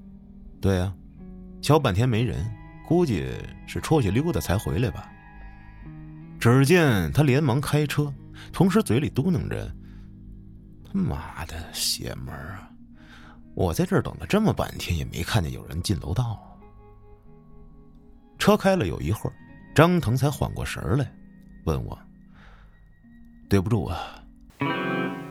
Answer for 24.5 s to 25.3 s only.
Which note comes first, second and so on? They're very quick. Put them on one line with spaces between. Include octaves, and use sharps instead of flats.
C#3 E3 C4 F#3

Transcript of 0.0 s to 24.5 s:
对呀，敲半天没人，估计是出去溜达才回来吧。只见他连忙开车，同时嘴里嘟囔着：“他妈的邪门啊！我在这儿等了这么半天，也没看见有人进楼道。车开了有一会儿，张腾才缓过神来，问我：“对不住啊，